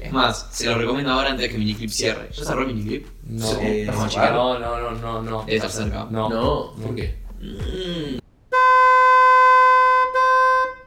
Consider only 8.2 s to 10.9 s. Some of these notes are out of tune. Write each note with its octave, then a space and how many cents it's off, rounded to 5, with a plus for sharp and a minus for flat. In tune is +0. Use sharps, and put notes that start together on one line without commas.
C5 -40
C5 -25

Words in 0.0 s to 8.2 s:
Es más, se lo recomiendo ahora antes que Miniclip cierre. ¿Ya cerró Miniclip? No, a no, no, no, no, no, no. Debe estar cerca. No, No, ¿por qué? Mm.